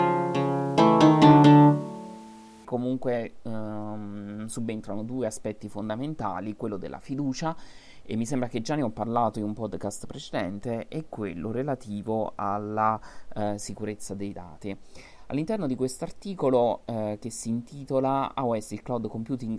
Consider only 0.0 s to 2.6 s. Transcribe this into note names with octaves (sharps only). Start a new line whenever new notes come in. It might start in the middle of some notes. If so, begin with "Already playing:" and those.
Already playing: C#3 F3 F#3 F4
C#3
E3 A3 E4
D#3 D#4
D3 F#3 D4
D3 D4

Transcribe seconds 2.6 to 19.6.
comunque um, subentrano due aspetti fondamentali, quello della fiducia e mi sembra che già ne ho parlato in un podcast precedente, è quello relativo alla uh, sicurezza dei dati. All'interno di questo articolo uh, che si intitola AOS il cloud computing